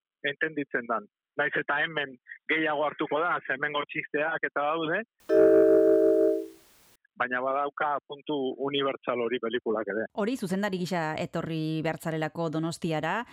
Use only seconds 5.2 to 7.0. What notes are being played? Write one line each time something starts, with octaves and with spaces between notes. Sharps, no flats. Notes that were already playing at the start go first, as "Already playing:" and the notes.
E4 G4 A4 D#5